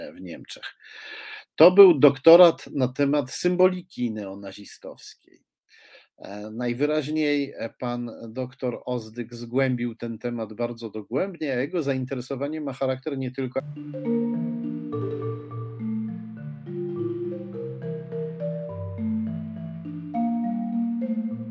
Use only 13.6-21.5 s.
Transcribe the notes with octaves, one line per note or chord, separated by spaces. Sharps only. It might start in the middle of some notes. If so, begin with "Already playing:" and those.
Already playing: D3
D4
C5
A#3 A#4
E3
D4
A#2 A4
G4
A4
A#2
A#2
A3
F3
D3
G3 F4
F4
A#2 E4
F4
G3
C5
C3 A#4
E3 A#4
E3 A#4
E3 D5
G2
A3
E3
E3
D4
A#3 F5
G3
A#3
A3 C5
A#2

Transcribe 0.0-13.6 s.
w Niemczech. To był doktorat na temat symboliki neonazistowskiej. E, najwyraźniej e, pan doktor Ozdyk zgłębił ten temat bardzo dogłębnie, a jego zainteresowanie ma charakter nie tylko